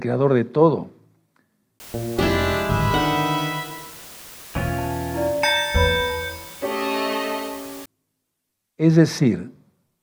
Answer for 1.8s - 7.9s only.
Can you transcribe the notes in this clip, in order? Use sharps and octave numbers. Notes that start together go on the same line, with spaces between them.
A#2
F1 G#3 D4 E4 G4
D1 G#1 B4 E5 B5
D3 D#3 F#5
E2 B2 E3 C#4 F4
A5
E4 D5
A5 A#5 G6 C#7
E2 B4 C#5 B5
A3 C#4 G4 D#5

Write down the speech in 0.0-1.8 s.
creador de todo.